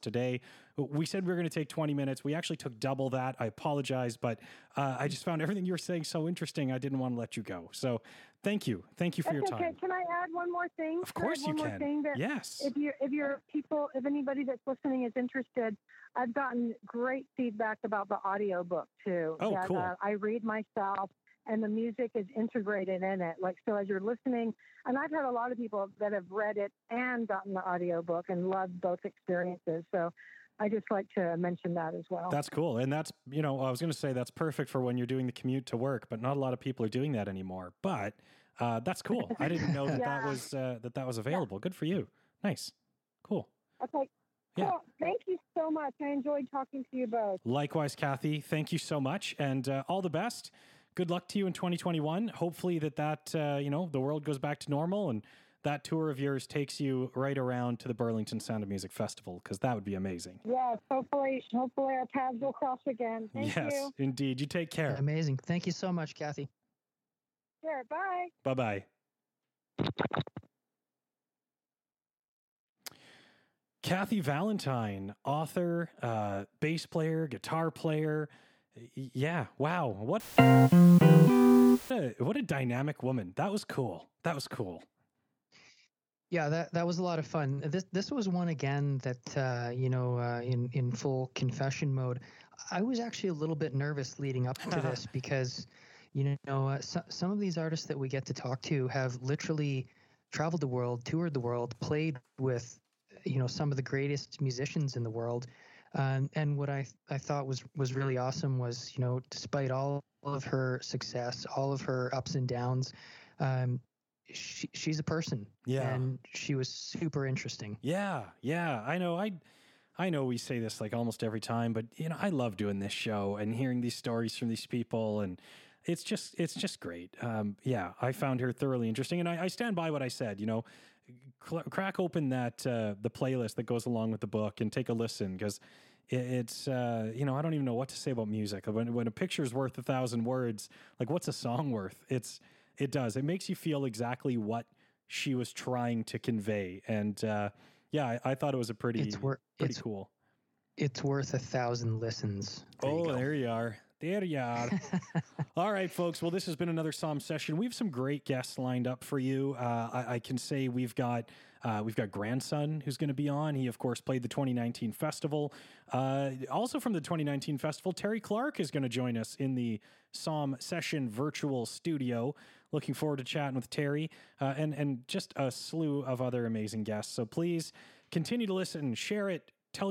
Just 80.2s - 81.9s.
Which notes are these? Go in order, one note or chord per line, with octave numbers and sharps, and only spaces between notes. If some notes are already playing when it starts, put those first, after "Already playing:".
C3 C4 A#4 F5
F3
D#3 F3 G4 B4
B3 G4